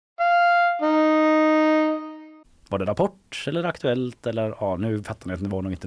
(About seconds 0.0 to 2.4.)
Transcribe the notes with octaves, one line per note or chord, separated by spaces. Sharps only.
F5
D#4